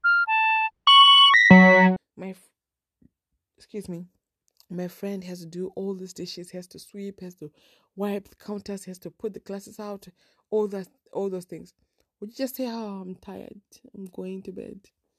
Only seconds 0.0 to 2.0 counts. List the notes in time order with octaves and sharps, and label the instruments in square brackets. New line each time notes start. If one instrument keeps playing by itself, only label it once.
[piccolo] F6
A5
[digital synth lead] C#6 [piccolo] F#7
[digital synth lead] A#6 [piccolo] B6
[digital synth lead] F#3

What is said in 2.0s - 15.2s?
My, excuse me, my friend has to do all these dishes, has to sweep, has to wipe the counters, has to put the glasses out, all that, all those things. Would you just say, "Oh, I'm tired, I'm going to bed,"